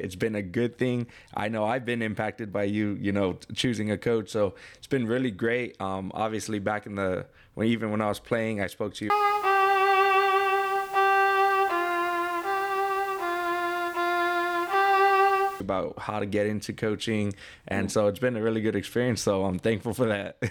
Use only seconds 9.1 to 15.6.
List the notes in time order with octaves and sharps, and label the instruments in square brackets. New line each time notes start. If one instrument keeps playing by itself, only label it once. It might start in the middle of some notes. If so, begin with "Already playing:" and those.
Already playing: [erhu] G#4
G4
G4
F4
G4
F4
F4
G4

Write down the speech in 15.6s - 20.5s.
about how to get into coaching and so it's been a really good experience so i'm thankful for that.